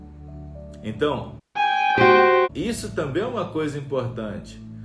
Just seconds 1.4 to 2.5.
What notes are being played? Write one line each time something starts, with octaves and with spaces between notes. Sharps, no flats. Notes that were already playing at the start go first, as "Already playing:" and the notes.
G5 G#5
F#4 G4 C5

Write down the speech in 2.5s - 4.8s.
isso também é uma coisa importante.